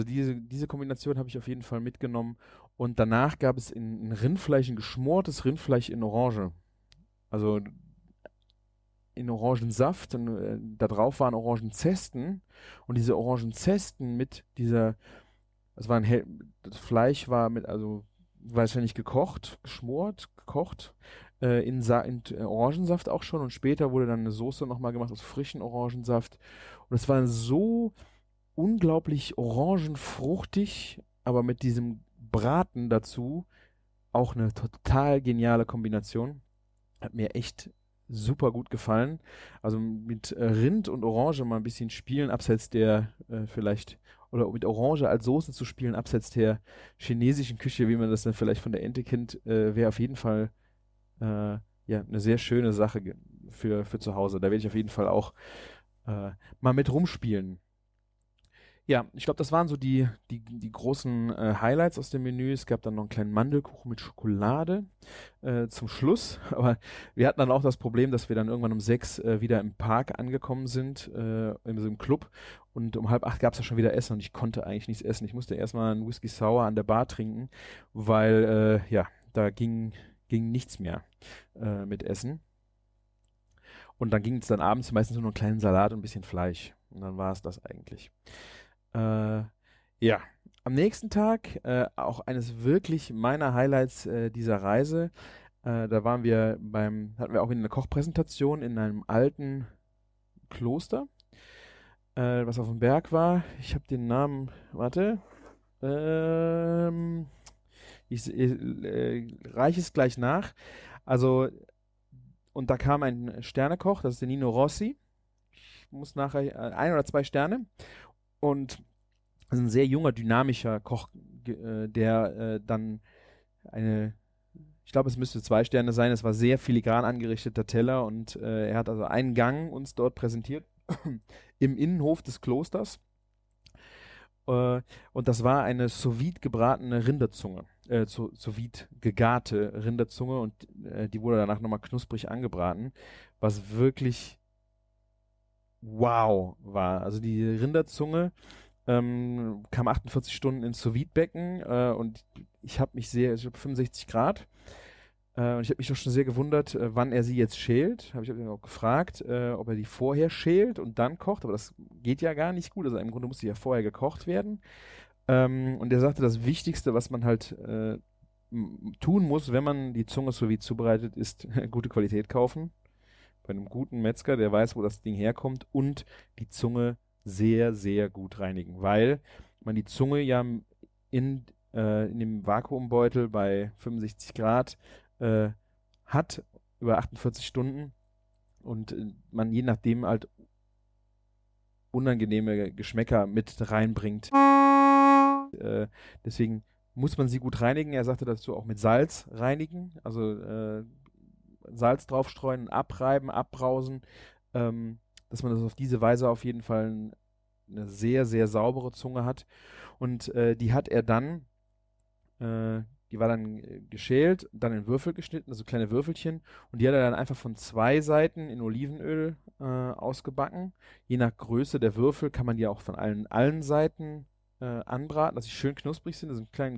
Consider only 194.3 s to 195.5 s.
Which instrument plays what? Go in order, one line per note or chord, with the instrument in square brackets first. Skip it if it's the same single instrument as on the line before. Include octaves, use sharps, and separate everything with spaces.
[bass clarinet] C#4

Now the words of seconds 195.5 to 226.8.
Äh, deswegen muss man sie gut reinigen. Er sagte dazu auch mit Salz reinigen, also äh, Salz draufstreuen, abreiben, abbrausen, ähm, dass man das auf diese Weise auf jeden Fall eine sehr, sehr saubere Zunge hat. Und äh, die hat er dann, äh, die war dann äh, geschält, dann in Würfel geschnitten, also kleine Würfelchen. Und die hat er dann einfach von zwei Seiten in Olivenöl äh, ausgebacken. Je nach Größe der Würfel kann man die auch von allen, allen Seiten äh, anbraten, dass sie schön knusprig sind, das ist ein kleiner